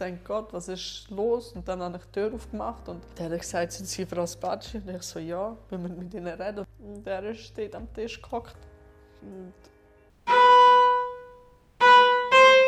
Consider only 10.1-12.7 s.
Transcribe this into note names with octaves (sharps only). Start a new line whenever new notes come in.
B4
B4
C5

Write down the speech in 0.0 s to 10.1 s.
denke, Gott, was ist los? Und dann habe ich die Tür aufgemacht und der hat gesagt, sind Sie Frau Spacci? Und ich so, ja, wenn wir mit Ihnen reden. Und der steht am Tisch gehockt und